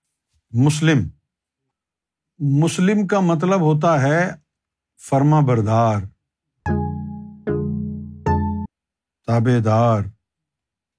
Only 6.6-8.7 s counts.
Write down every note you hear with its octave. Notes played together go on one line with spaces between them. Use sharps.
F2 D3 F3 G#3 G#5
F2 D3 F3 G#3
F2 D3 F3 G#3 A5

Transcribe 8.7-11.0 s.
تابے دار۔